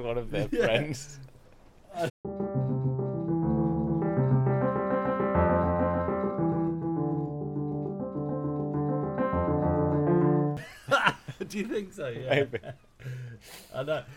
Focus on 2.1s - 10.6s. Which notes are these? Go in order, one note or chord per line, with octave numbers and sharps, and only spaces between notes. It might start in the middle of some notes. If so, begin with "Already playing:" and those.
G3
G3
C3
C3
C3
G3
E3
E3
D2
E3
D2
E3
G3
C3
C3
G3
C4
G3
C4
C4
G3
F2
C4
F2
C4
C4
G3
G3
E3
E3
E3
E3
D3
D3
D3
G3
D3
G3
G3
C4
D3
C4
D3
G3
D3
C4
G3
C4
F2
D3
F2
D3
D3
F3
D3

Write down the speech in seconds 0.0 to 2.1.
one of their friends.